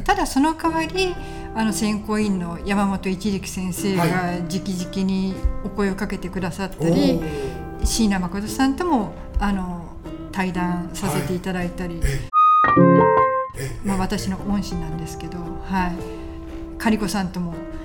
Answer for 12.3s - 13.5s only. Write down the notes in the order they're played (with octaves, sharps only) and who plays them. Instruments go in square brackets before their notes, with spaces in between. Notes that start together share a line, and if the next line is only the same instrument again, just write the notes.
[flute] D#6
[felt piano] D6 A#6
[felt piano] C#3 F3 [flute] C5
[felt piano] A4 A#5
C6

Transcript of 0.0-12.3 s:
ただその代わりあの選考委員の山本一力先生がは直々にお声をかけてくださったおりー。椎名誠さんともあの対談させていただいたり、